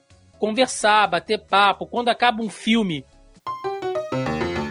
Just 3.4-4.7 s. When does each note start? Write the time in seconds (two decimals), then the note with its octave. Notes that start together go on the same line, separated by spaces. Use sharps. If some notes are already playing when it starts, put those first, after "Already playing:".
3.47 C6
3.64 G4
3.82 F#4
3.95 D#5
4.12 C3
4.26 D#2
4.41 F2
4.56 D2